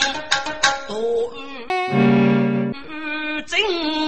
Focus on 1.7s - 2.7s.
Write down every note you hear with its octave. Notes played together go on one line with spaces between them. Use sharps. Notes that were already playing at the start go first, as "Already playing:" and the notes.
Already playing: F#4
C#3 G3 A#3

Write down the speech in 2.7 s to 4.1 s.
真，